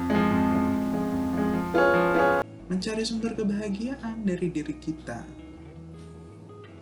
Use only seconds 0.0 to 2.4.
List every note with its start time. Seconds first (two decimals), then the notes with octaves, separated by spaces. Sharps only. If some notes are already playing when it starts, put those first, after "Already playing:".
Already playing: F2
0.10 F3 G#3
0.31 F2
0.51 F3 G#3
0.72 F2
0.92 F3 G#3
1.12 F2
1.33 F3 G#3
1.54 F3
1.74 B3 F4 G#4 C#5
1.94 F3
2.14 B3 F4 G#4 C#5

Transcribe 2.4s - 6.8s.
mencari sumber kebahagiaan dari diri kita.